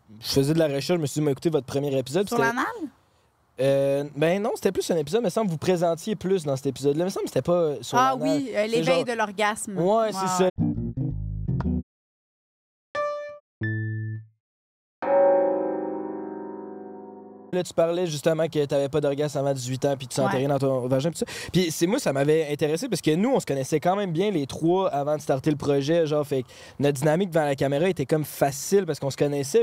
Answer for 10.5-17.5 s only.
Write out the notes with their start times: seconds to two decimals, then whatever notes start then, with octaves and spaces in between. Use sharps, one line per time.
10.58 G#2 E3 A#3 D4
10.74 A1 A#2
10.97 C3 D#3
11.10 G#1
11.48 D1 C3 F3
11.63 D#2 F#3 G3 B3
12.95 D5
13.61 A2 A6
15.02 G#2 C3 E3 F#3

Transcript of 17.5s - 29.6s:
Là, tu parlais justement que t'avais pas d'orgasme avant 18 ans, puis tu sentais Ouais. rien dans ton vagin, ça. Puis c'est moi, ça m'avait intéressé parce que nous, on se connaissait quand même bien les trois avant de starter le projet. Genre, fait que notre dynamique devant la caméra était comme facile parce qu'on se connaissait.